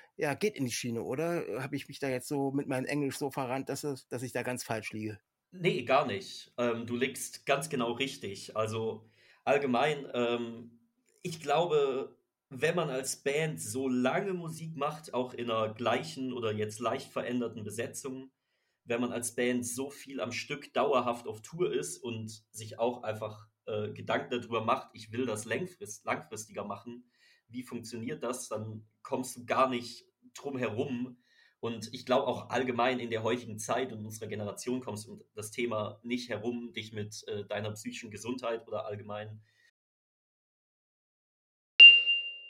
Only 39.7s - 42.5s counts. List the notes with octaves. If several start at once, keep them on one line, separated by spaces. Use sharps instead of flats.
F7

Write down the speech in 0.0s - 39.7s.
ja, geht in die Schiene, oder? Habe ich mich da jetzt so mit meinem Englisch so verrannt, dass, es, dass ich da ganz falsch liege? Nee, gar nicht. Ähm, du liegst ganz genau richtig. Also allgemein, ähm, ich glaube, wenn man als Band so lange Musik macht, auch in einer gleichen oder jetzt leicht veränderten Besetzung, wenn man als Band so viel am Stück dauerhaft auf Tour ist und sich auch einfach äh, Gedanken darüber macht, ich will das langfrist, langfristiger machen, wie funktioniert das, dann kommst du gar nicht drum herum. Und ich glaube auch allgemein in der heutigen Zeit und unserer Generation kommst du um das Thema nicht herum, dich mit äh, deiner psychischen Gesundheit oder allgemein